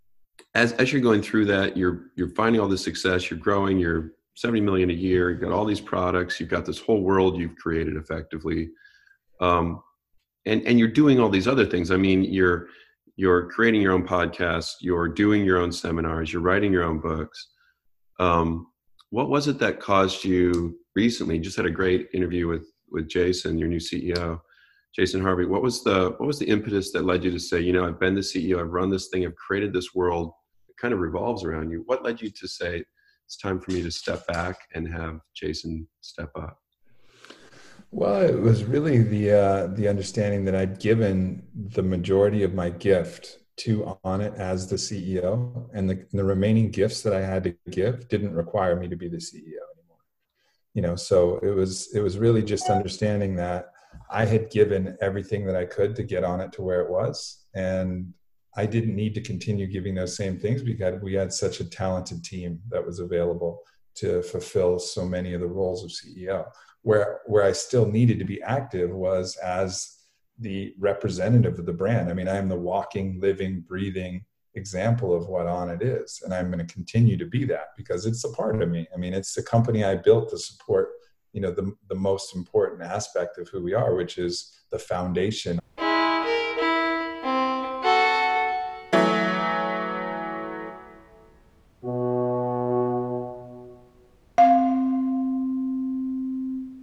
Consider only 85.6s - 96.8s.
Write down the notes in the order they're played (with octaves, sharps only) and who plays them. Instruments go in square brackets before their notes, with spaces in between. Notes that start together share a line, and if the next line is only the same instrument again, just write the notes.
[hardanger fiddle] G#3 E4
A#4
E4
C4
F#4 A4
[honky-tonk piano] E3 F#3 A3
[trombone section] B2 F#4
[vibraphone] C4 [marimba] F5